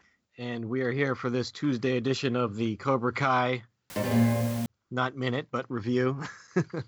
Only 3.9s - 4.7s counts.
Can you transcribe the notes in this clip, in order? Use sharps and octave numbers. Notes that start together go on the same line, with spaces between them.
G#2
E2
A#2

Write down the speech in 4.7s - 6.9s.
not minute, but review.